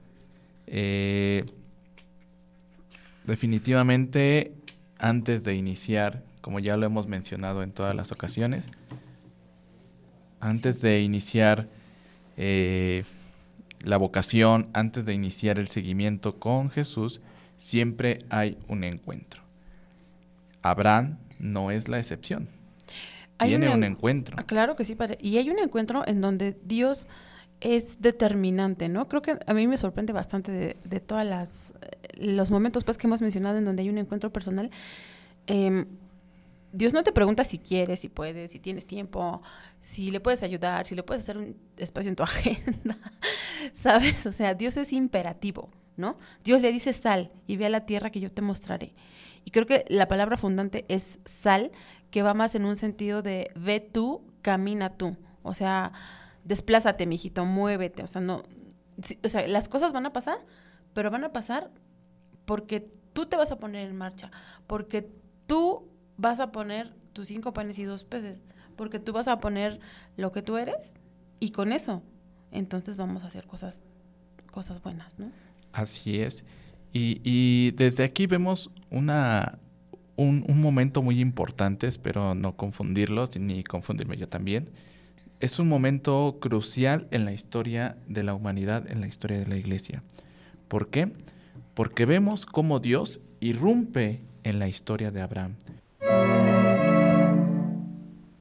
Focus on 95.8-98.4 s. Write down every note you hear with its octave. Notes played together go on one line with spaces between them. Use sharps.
A#2 G3 A#3 C#5 E5
C#5 E5
D3 F3 A3 C#5 E5